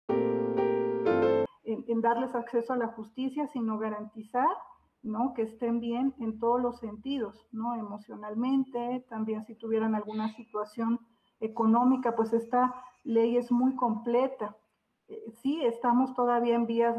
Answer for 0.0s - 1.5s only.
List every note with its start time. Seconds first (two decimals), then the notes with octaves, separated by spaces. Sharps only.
0.09 A#2 A3 C4 G4 A#4
0.57 G4 A#4
1.05 G2 E3 A3 C4 F4 A4
1.22 A4 C5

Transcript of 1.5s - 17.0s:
en, darles acceso a la justicia, sino garantizar ¿no? que estén bien en todos los sentidos, ¿no? emocionalmente, también si tuvieran alguna situación económica, pues esta ley es muy completa. Eh, sí, estamos todavía en vías